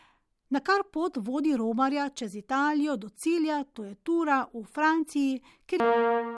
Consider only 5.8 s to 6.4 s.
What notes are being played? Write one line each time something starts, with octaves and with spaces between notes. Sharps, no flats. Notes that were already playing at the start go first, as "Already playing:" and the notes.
Already playing: A#3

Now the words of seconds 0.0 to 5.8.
na kar pot vodi romarja čez Italijo do cilja, to je Tura v Franciji, kjer